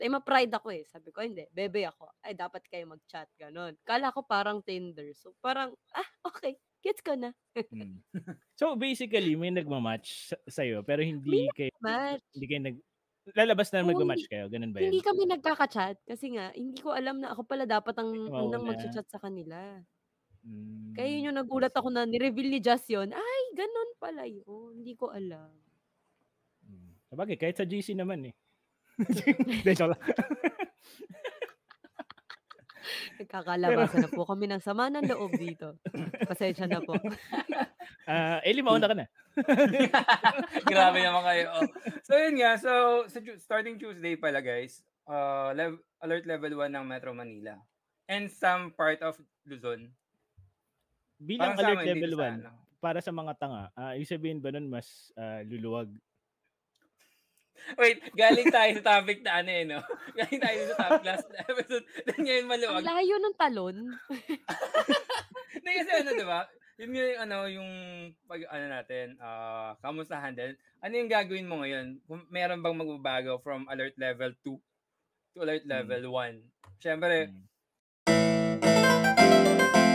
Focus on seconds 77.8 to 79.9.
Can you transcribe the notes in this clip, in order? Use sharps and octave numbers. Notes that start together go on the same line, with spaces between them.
A2 E3 A3
A2 E3 A3
A4
C5
B4
G5
G2 F3 A3 C4 F5
E5
D5
C5
F3 A3 C4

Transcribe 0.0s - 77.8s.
Eh, ma-pride ako eh. Sabi ko, hindi, bebe ako. Ay, dapat kayo mag-chat. Ganon. Kala ko parang Tinder. So, parang, ah, okay. Gets ko na. Hmm. So basically, may nagmamatch sa- sa'yo pero hindi kayo Match. hindi kayo nag lalabas na magmamatch kayo, ganun ba 'yan? Hindi kami nagkaka-chat kasi nga, hindi ko alam na ako pala dapat ang unang na. magchat sa kanila. Hmm. Kaya yun yung nagulat ako na ni-reveal ni Jazz yun. Ay, ganun pala yun. Hindi ko alam. Hmm. Sabagay, kahit sa GC naman eh. Hindi, lang. Nagkakalabasan na po kami ng sama ng loob dito. Pasensya na po. Ah, Eli, mauna ka na. Grabe naman kayo. Oh. So yun nga, so starting Tuesday pala guys, uh, lev- alert level 1 ng Metro Manila. And some part of Luzon. Bilang Parang sa alert level dito sa 1, ano. para sa mga tanga, ah, ibig sabihin ba nun mas ah, luluwag? Wait, galing tayo sa topic na ano eh, no? Galing tayo sa topic last episode. Then ngayon Ang maluwag. layo ng talon. Hindi kasi ano, di ba? Yun yung ano, yung pag ano natin, ah kamusta handle. Ano yung gagawin mo ngayon? Kung meron bang magbabago from alert level 2 to alert level 1? Siyempre, Hmm.